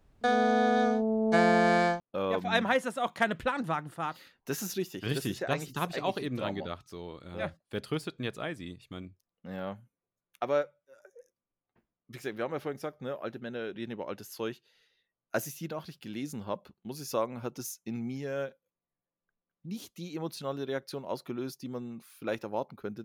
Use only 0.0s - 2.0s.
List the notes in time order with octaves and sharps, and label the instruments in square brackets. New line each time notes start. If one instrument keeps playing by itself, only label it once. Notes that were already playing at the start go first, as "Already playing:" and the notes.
[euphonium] A3 [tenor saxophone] B3
[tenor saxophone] F3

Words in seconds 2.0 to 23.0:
ja, vor allem Ähm, heißt das auch keine Planwagenfahrt. Das ist richtig. das Richtig, ist ja das, eigentlich- da habe ich auch eben dran gedacht. So, äh, Ja. Wer tröstet denn jetzt Eisi? Ich meine, Ja. Aber, äh, wie gesagt, wir haben ja vorhin gesagt, ne, alte Männer reden über altes Zeug. Als ich die Nachricht gelesen habe, muss ich sagen, hat es in mir nicht die emotionale Reaktion ausgelöst, die man vielleicht erwarten könnte.